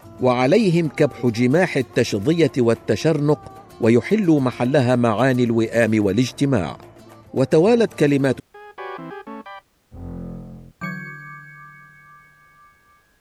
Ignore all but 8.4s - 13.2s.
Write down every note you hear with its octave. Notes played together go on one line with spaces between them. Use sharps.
G#4
F#4 G4 B4 C#5 D5 G#5
E3 C4
G4 G#4
A3 C#4
D5 G5 B5
F1
D3 E3 F#3 C#6 D6 G6 G#6 C#7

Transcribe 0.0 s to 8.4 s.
وعليهم كبح جماح التشظية والتشرنق ويحلوا محلها معاني الوئام والاجتماع. وتوالت كلمات